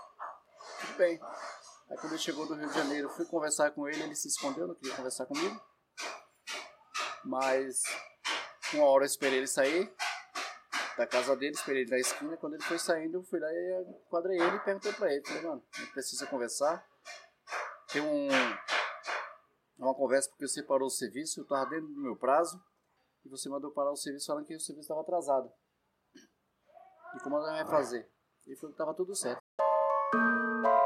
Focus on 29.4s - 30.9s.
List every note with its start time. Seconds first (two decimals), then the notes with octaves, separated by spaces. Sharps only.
29.59 C#5 D#5 A5 C6
29.90 C#6
30.12 A#3 A4 D6 D#6 G6
30.64 C#5 E5 F5 B5 C6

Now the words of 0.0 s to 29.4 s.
Tudo bem. Aí quando ele chegou do Rio de Janeiro, eu fui conversar com ele, ele se escondeu, não queria conversar comigo. Mas uma hora eu esperei ele sair da casa dele, esperei ele na esquina. Quando ele foi saindo, eu fui lá e enquadrei ele e perguntei pra ele: falei, mano, gente precisa conversar. Tem um, uma conversa porque você parou o serviço, eu tava dentro do meu prazo e você mandou parar o serviço falando que o serviço estava atrasado. E como ela vai fazer? Ele falou que tava tudo certo.